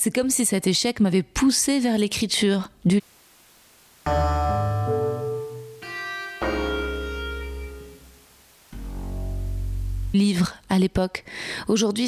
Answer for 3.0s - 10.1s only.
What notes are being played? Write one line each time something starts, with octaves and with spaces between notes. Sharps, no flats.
D#2 D3
G#2
B2 A4
F4 G4
C2 F2 A2 C#3 F3 D#4 A#4
F#1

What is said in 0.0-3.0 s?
c'est comme si cet échec m'avait poussé vers l'écriture du